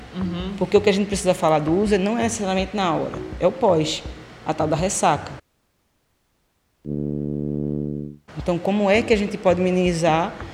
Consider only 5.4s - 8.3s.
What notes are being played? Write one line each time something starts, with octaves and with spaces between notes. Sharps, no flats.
D2